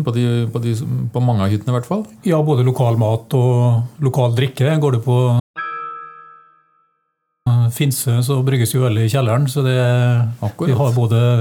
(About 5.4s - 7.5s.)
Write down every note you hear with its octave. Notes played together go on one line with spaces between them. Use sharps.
D#6 E6 G6 G#6 D7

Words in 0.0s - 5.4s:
På, de, på, de, på mange av hyttene? i hvert fall? Ja, både lokal mat og lokal drikke. Går du på